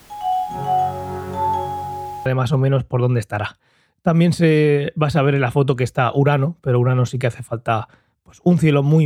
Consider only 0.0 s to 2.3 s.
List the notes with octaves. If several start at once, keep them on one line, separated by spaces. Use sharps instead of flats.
G#5
F#5
G#5
F#2 C#3 F#3 G#5
F#5
G#5
A5
G#5